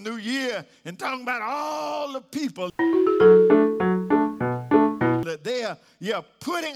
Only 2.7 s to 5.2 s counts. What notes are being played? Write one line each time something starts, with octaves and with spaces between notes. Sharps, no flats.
E4
F#4
G#4
F#3 A4
A3 D4
F#3
A3 D4
B2
A3 D4
B2 E4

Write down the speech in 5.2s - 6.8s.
that they are you're putting